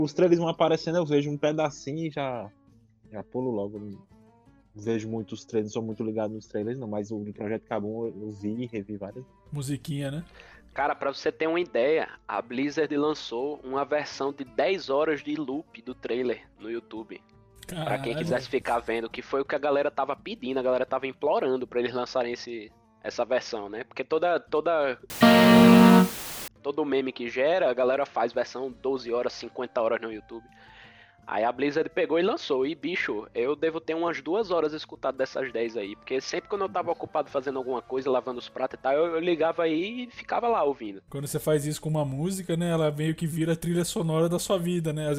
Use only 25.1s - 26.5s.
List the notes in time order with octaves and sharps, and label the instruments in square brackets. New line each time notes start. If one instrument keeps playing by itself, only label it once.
[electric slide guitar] F#3 D#5 [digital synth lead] A#3